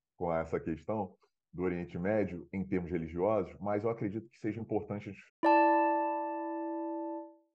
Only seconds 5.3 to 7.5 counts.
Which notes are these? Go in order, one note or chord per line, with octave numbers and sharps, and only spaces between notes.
E4 D5 A5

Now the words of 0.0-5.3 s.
com essa questão do Oriente Médio em termos religiosos, mas eu acredito que seja importante